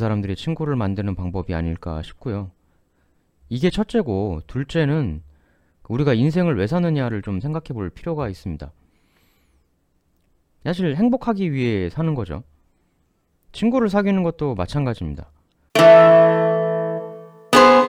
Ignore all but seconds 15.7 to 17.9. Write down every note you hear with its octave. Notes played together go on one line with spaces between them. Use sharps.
E3 A3
B3 G#4 C5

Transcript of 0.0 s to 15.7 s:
사람들이 친구를 만드는 방법이 아닐까 싶고요. 이게 첫째고 둘째는 우리가 인생을 왜 사느냐를 좀 생각해 볼 필요가 있습니다. 사실 행복하기 위해 사는 거죠. 친구를 사귀는 것도 마찬가지입니다.